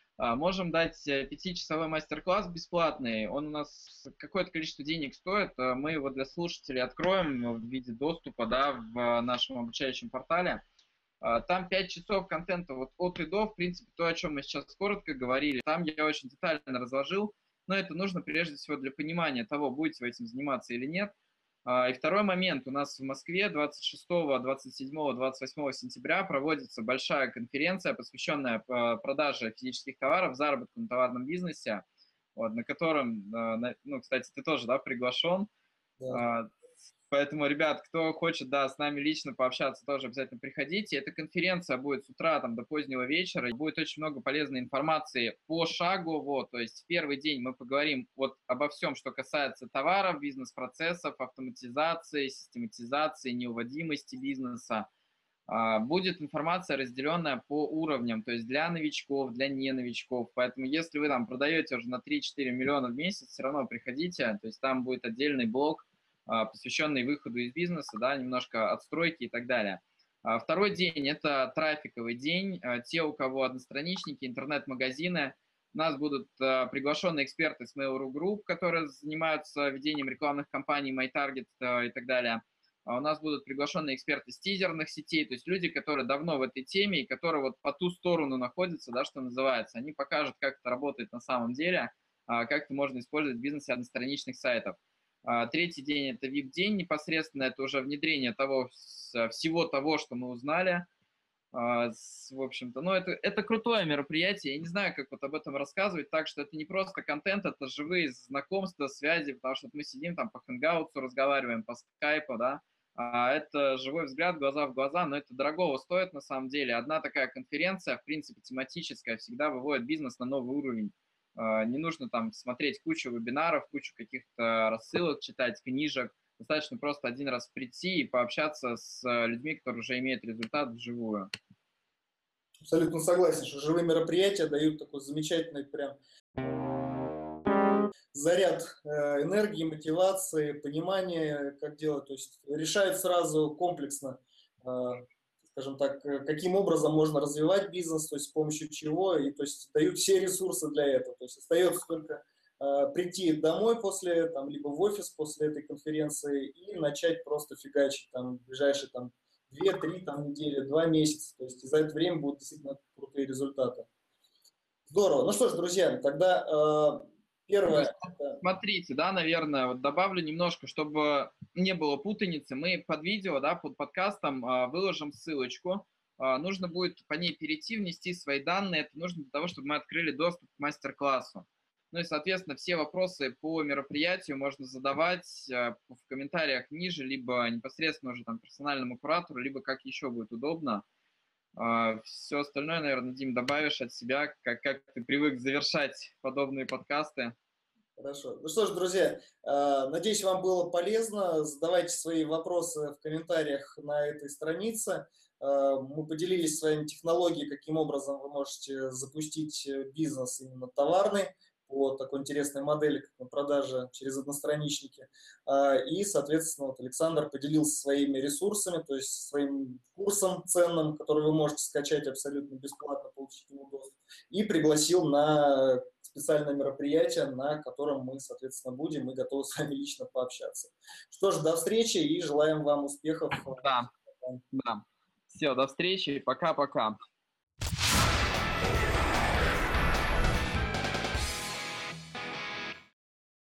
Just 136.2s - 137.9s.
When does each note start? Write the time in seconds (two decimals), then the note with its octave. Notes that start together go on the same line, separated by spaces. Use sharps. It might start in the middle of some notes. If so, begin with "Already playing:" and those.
136.38 D#2 C3
137.47 F2 A#2 G3 G#3 C#4 G4